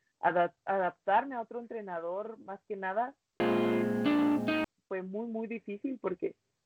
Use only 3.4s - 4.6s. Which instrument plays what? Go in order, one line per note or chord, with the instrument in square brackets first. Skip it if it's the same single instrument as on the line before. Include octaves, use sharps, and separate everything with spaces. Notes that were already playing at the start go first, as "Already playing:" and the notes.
Already playing: [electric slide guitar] A#2 G#3 C4 F4
D4
D#4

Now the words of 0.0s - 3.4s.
adaptarme a otro entrenador, más que nada,